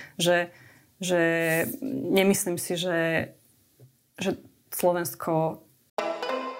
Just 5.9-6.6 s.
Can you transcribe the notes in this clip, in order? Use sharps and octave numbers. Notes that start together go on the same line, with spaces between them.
E3 E4
B4
C4 C5